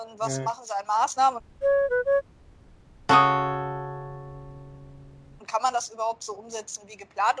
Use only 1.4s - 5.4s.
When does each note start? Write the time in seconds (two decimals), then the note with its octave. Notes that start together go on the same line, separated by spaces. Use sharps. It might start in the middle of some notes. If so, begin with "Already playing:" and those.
1.62 C#5
1.90 B4
2.06 C#5
3.09 C#3 F#4 A4 C#5 D#6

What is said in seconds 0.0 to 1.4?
Und was Ja. machen sie an Maßnahmen?